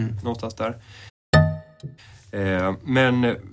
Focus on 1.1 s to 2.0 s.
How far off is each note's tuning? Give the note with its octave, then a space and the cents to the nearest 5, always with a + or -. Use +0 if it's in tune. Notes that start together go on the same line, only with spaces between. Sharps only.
D#5 +10 F#5 +0 A5 +0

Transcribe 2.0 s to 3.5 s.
Eh, men